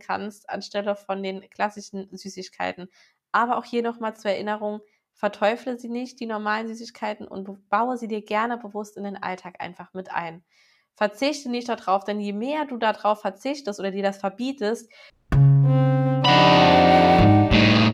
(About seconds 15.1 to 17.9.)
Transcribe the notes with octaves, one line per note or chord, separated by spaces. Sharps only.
C#3
C4
F2 D4 D#4 G4 F#5 B5
G#2
A2 G3 D#4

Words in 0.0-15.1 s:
kannst, anstelle von den klassischen Süßigkeiten. Aber auch hier nochmal zur Erinnerung, verteufle sie nicht, die normalen Süßigkeiten, und baue sie dir gerne bewusst in den Alltag einfach mit ein. Verzichte nicht darauf, denn je mehr du darauf verzichtest oder dir das verbietest,